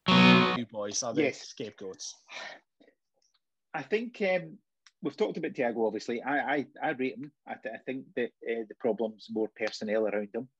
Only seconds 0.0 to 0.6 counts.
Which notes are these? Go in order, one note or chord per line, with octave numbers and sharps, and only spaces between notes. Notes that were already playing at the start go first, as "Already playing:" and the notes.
F#3 B3